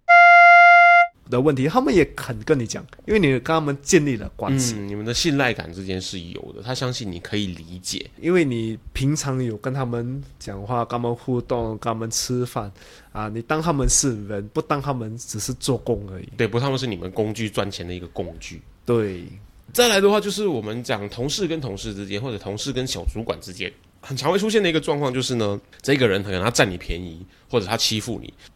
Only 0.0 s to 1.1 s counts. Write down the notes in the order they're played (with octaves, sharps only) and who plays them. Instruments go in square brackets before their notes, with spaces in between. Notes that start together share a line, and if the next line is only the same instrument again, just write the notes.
[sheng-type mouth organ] F5